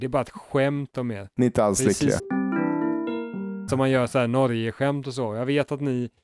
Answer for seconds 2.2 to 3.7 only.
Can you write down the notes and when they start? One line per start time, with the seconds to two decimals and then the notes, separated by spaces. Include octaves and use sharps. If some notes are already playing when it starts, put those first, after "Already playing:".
Already playing: G4
2.31 G3 C4
2.52 E4
2.56 E3 D4
2.82 A#3 E4
3.07 A#3 A#4
3.33 G3